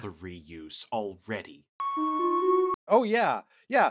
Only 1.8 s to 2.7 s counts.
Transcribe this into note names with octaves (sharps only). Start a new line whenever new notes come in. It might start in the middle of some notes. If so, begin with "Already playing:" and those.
Already playing: C#6
D#4
F4
F#4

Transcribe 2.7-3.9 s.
Oh yeah, yeah.